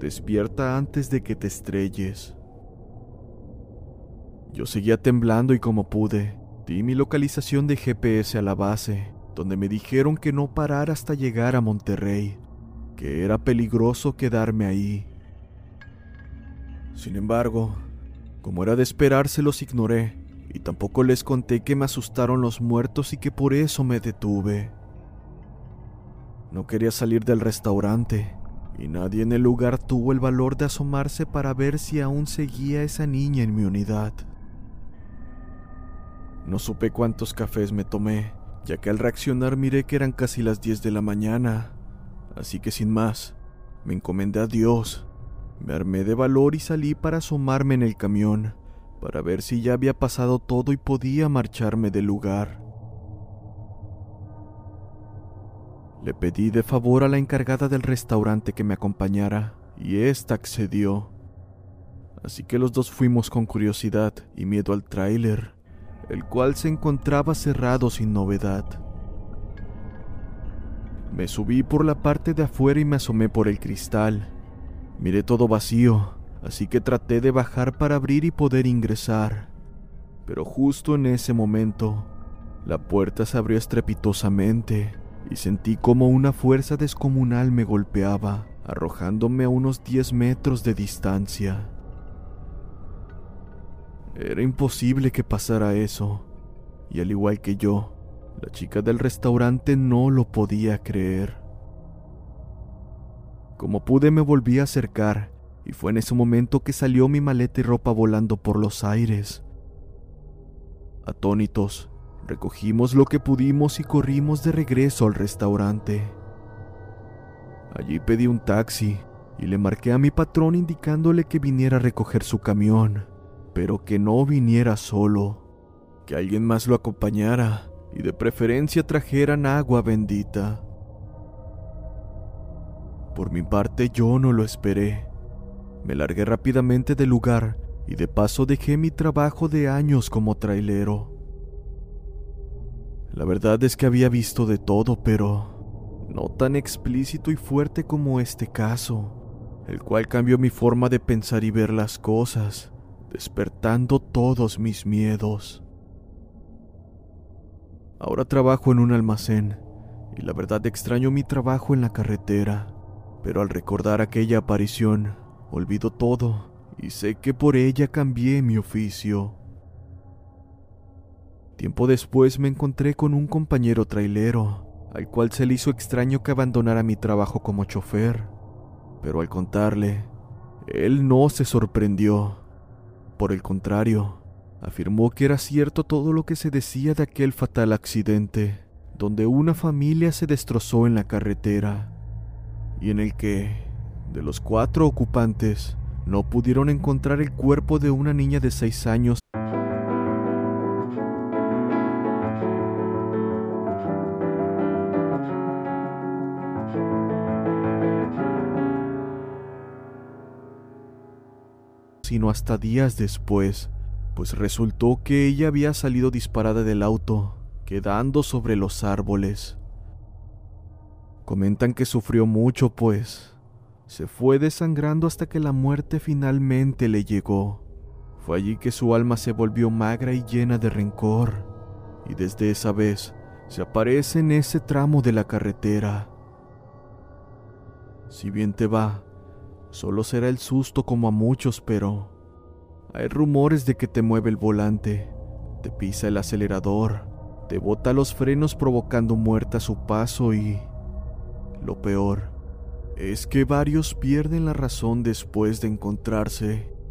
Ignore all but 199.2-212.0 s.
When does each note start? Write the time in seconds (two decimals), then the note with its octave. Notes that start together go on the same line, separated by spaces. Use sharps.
199.34 A2
199.52 G3 B3 E4
199.70 A2
199.88 G3 B3 E4
200.06 A2
200.24 G3 B3 E4
200.42 A2
200.60 G3 B3 E4
200.78 B2
200.96 A3 C#4 E4
201.14 B2
201.32 A3 C#4 E4
201.51 B2
201.69 A3 C#4 E4
201.86 B2
202.04 A3 C#4 E4
202.22 A2
202.41 F#3 A3 E4
202.58 A2
202.77 F#3 A3 E4
202.94 A2
203.13 F#3 A3 E4
203.30 A2
203.49 F#3 A3 E4
203.67 G2
203.85 E3 G3 D4
204.03 G2
204.21 E3 G3 D4
204.39 G2
204.57 E3 G3 D4
204.74 G2
204.93 E3 G3 D4
205.11 C#3
205.29 F#3 C#4
205.47 C#3
205.65 F#3 C#4
205.83 C#3
206.01 F#3 C#4
206.19 C#3
206.37 F#3 C#4
206.55 A2
206.74 E3 A3 E4
206.91 A2
207.09 E3 A3 E4
207.27 A2
207.46 E3 A3 E4
207.64 A2
207.81 E3 A3 E4
208.00 E2
208.17 C#3 G3 C#4
208.36 E2
208.54 C#3 G3 C#4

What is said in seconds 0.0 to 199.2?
despierta antes de que te estrelles. Yo seguía temblando y como pude, di mi localización de GPS a la base, donde me dijeron que no parara hasta llegar a Monterrey, que era peligroso quedarme ahí. Sin embargo, como era de esperarse, los ignoré y tampoco les conté que me asustaron los muertos y que por eso me detuve. No quería salir del restaurante y nadie en el lugar tuvo el valor de asomarse para ver si aún seguía esa niña en mi unidad. No supe cuántos cafés me tomé, ya que al reaccionar miré que eran casi las 10 de la mañana, así que sin más, me encomendé a Dios, me armé de valor y salí para asomarme en el camión, para ver si ya había pasado todo y podía marcharme del lugar. Le pedí de favor a la encargada del restaurante que me acompañara y ésta accedió. Así que los dos fuimos con curiosidad y miedo al tráiler, el cual se encontraba cerrado sin novedad. Me subí por la parte de afuera y me asomé por el cristal. Miré todo vacío, así que traté de bajar para abrir y poder ingresar. Pero justo en ese momento, la puerta se abrió estrepitosamente y sentí como una fuerza descomunal me golpeaba, arrojándome a unos 10 metros de distancia. Era imposible que pasara eso, y al igual que yo, la chica del restaurante no lo podía creer. Como pude me volví a acercar, y fue en ese momento que salió mi maleta y ropa volando por los aires. Atónitos, recogimos lo que pudimos y corrimos de regreso al restaurante. Allí pedí un taxi y le marqué a mi patrón indicándole que viniera a recoger su camión, pero que no viniera solo, que alguien más lo acompañara y de preferencia trajeran agua bendita. Por mi parte yo no lo esperé. Me largué rápidamente del lugar y de paso dejé mi trabajo de años como trailero. La verdad es que había visto de todo, pero no tan explícito y fuerte como este caso, el cual cambió mi forma de pensar y ver las cosas, despertando todos mis miedos. Ahora trabajo en un almacén y la verdad extraño mi trabajo en la carretera, pero al recordar aquella aparición, olvido todo y sé que por ella cambié mi oficio. Tiempo después me encontré con un compañero trailero, al cual se le hizo extraño que abandonara mi trabajo como chofer, pero al contarle, él no se sorprendió. Por el contrario, afirmó que era cierto todo lo que se decía de aquel fatal accidente, donde una familia se destrozó en la carretera, y en el que, de los cuatro ocupantes, no pudieron encontrar el cuerpo de una niña de seis años